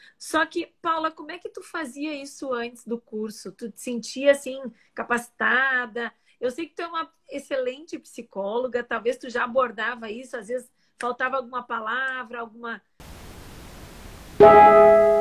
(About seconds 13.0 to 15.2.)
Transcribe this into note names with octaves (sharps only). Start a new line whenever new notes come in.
G#4 E5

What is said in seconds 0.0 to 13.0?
Só que, Paula, como é que tu fazia isso antes do curso? Tu te sentia assim capacitada? Eu sei que tu é uma excelente psicóloga, talvez tu já abordava isso, às vezes faltava alguma palavra, alguma,